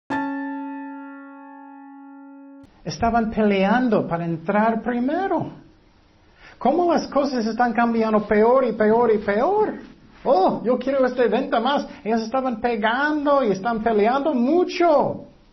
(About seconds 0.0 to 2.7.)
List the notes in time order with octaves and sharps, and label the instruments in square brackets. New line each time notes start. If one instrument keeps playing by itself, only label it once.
[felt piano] C#4 A5 A6